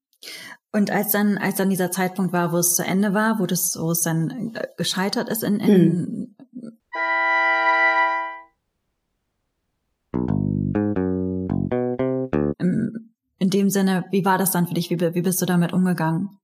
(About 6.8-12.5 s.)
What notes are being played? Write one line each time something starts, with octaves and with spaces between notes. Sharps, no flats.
E4 A#4 G5 B5
B1
G1
G#2
F#2
F#1
B2
C3
D2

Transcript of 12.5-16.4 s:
in, in dem Sinne, wie war das dann für dich? Wie, wie bist du damit umgegangen?